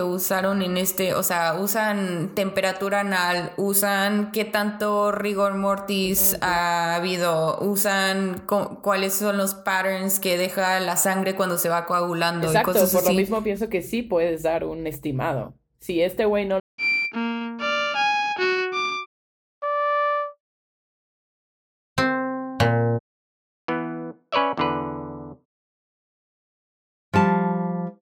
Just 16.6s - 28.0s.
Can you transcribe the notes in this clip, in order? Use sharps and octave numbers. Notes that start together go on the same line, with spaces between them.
D7
A#3
D5 F6
G#5
F#4
D6
D5
C4
A#2
E3 B3
C#4 B4 C#5 D5 E5
E2 D3 B4
F3 G3 A5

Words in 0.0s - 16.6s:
usaron en este, o sea, usan temperatura anal, usan qué tanto rigor mortis ha habido, usan co- cuáles son los patterns que deja la sangre cuando se va coagulando y Exacto, cosas por lo así. mismo pienso que sí puedes dar un estimado. Si este güey no